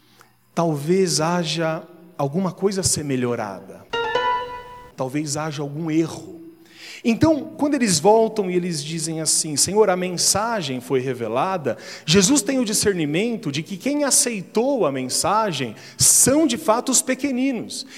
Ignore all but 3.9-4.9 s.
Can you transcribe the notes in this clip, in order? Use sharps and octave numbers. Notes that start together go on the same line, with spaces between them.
A#4
A5
B4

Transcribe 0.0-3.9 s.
talvez haja alguma coisa a ser melhorada,